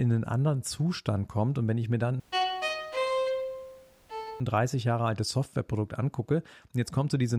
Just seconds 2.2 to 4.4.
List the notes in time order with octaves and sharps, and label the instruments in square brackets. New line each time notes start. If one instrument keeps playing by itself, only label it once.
[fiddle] F#4
D#5
C5
A4